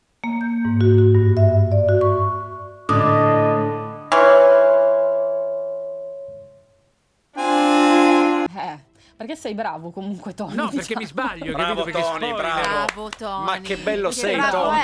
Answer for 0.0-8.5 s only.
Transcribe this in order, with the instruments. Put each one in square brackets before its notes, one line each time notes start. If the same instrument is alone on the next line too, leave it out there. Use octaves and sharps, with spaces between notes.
[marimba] A#3
G6
G#2
F#4
F#4
G2
E5
D5
F#4
C#6
[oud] A2 [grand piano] D3 [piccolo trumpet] D#5 [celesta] D6 D#6
[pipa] E3 [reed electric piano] C#5 C6 F6
[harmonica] C4 G#5 [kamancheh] D4 F4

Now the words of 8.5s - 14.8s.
Eh, perché sei bravo comunque, Tony. no perché diciamo. mi sbaglio Bravo? Perché Tony, spoiler. bravo. Bravo Tony. Ma che bello Che sei, bravo Tony.